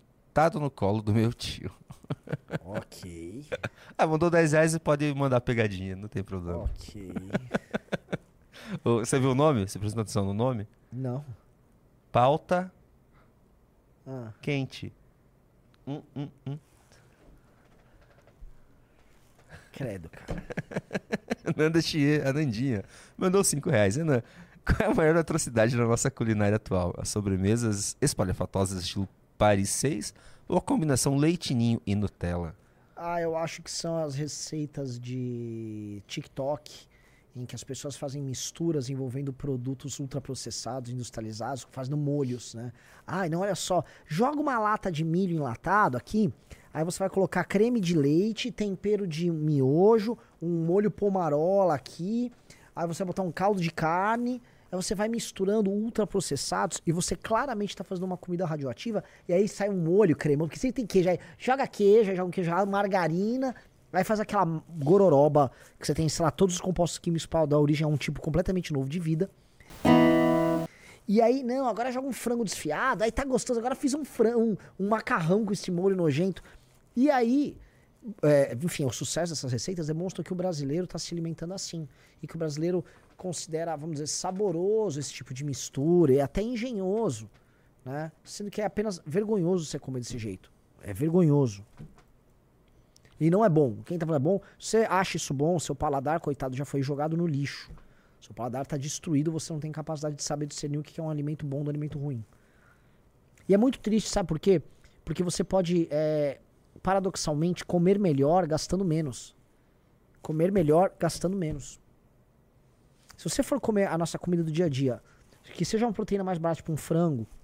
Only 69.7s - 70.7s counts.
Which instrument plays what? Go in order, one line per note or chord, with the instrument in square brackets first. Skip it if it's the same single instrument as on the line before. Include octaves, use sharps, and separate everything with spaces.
[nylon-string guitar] E3 B3 D#4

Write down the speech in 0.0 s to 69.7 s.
sentado no colo do meu tio. Ok. ah, mandou 10 reais e pode mandar pegadinha, não tem problema. Ok. Você viu o nome? Você prestou atenção no nome? Não. Pauta Ah. Quente. Hum, hum, hum. Credo, cara. Nanda Chie, a Nandinha, mandou 5 reais. Renan, qual é a maior atrocidade na nossa culinária atual? As sobremesas espalhafatosas estilo Paris 6 ou a combinação leitinho e Nutella? Ah, eu acho que são as receitas de TikTok em que as pessoas fazem misturas envolvendo produtos ultraprocessados, industrializados, fazendo molhos, né? Ai, não, olha só, joga uma lata de milho enlatado aqui, aí você vai colocar creme de leite, tempero de miojo, um molho pomarola aqui, aí você vai botar um caldo de carne, aí você vai misturando ultraprocessados e você claramente está fazendo uma comida radioativa e aí sai um molho cremoso, porque você tem queijo, aí joga queijo, joga um queijo, margarina, Aí faz aquela gororoba que você tem, sei lá, todos os compostos químicos para dar origem a um tipo completamente novo de vida.